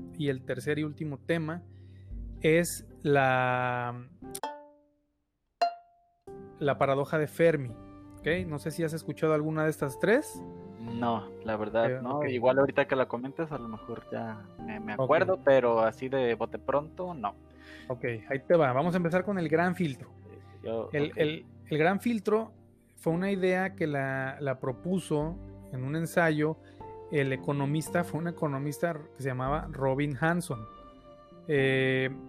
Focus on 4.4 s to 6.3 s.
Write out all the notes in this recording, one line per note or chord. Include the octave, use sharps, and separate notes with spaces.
D4
F5